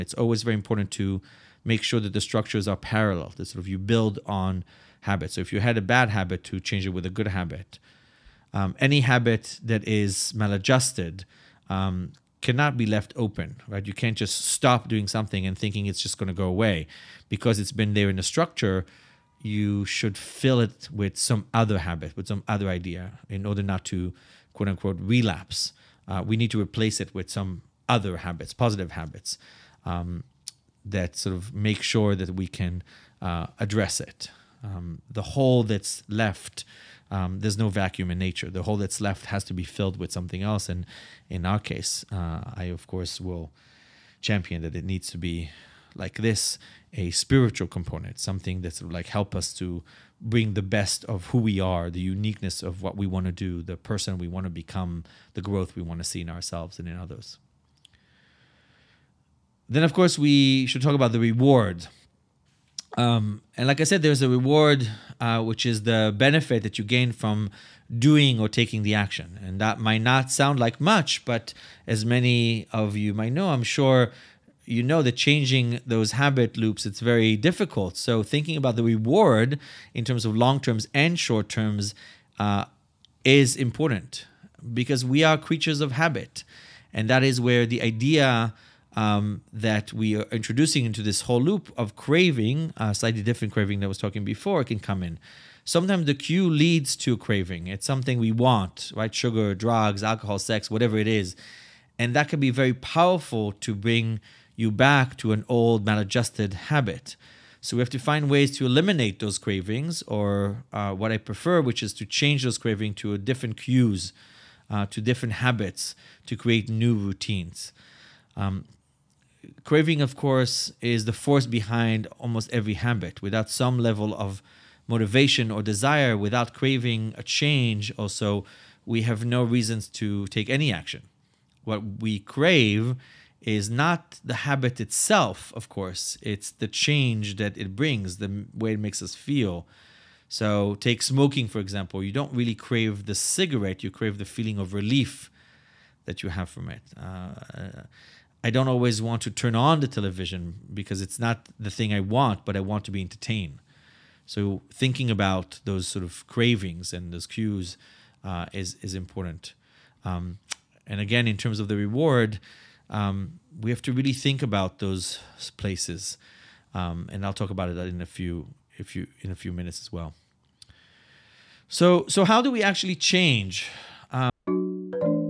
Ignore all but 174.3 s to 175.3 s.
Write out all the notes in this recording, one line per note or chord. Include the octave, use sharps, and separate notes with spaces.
F#3 D4 F#4
B4
E3 A3 D4 D5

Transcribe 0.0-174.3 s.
It's always very important to make sure that the structures are parallel. That sort of you build on habits. So if you had a bad habit, to change it with a good habit. Um, any habit that is maladjusted um, cannot be left open, right? You can't just stop doing something and thinking it's just going to go away because it's been there in the structure. You should fill it with some other habit, with some other idea, in order not to quote unquote relapse. Uh, we need to replace it with some other habits, positive habits, um, that sort of make sure that we can uh, address it um, the hole that's left um, there's no vacuum in nature. The hole that's left has to be filled with something else. And in our case uh, i of course will champion that it needs to be like this a spiritual component something that's like help us to bring the best of who we are the uniqueness of what we want to do the person we want to become the growth we want to see in ourselves and in others. Then of course we should talk about the reward um, and like i said there's a reward uh, which is the benefit that you gain from doing or taking the action. And that might not sound like much but as many of you might know i'm sure you know that changing those habit loops it's very difficult. So thinking about the reward in terms of long terms and short terms uh, is important because we are creatures of habit. And that is where the idea um, that we are introducing into this whole loop of craving a slightly different craving that I was talking before can come in sometimes the cue leads to craving it's something we want right sugar drugs alcohol sex whatever it is and that can be very powerful to bring you back to an old maladjusted habit. So we have to find ways to eliminate those cravings, or uh, what I prefer, which is to change those cravings to different cues, uh, to different habits, to create new routines. Um, craving, of course, is the force behind almost every habit. Without some level of motivation or desire, without craving a change, also, we have no reasons to take any action. What we crave is not the habit itself, of course, it's the change that it brings, the way it makes us feel. So, take smoking, for example. You don't really crave the cigarette, you crave the feeling of relief that you have from it. Uh, I don't always want to turn on the television because it's not the thing I want, but I want to be entertained. So, thinking about those sort of cravings and those cues uh, is, is important. Um, and again, in terms of the reward, um, we have to really think about those places, um, and I'll talk about it in a few, if you in a few minutes as well. So, so how do we actually change?